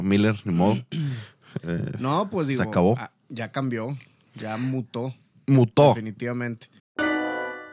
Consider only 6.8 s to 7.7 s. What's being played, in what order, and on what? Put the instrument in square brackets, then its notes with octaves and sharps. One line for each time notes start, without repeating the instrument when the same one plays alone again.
[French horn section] F2 B2 [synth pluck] D#4 [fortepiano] D5 [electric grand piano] F#6 B6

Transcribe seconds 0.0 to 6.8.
Miller, ni modo. Eh, No, pues digo, Se acabó. ah, ya cambió, ya mutó, mutó. definitivamente.